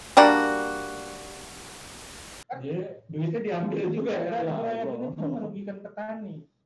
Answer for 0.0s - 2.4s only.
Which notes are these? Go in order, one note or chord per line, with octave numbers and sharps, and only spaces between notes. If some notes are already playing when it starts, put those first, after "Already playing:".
G3 A#3 D4 F#4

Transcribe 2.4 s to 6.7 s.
Kan Jadi duitnya diambil juga ya. Ya proyek Allah. ini tuh merugikan petani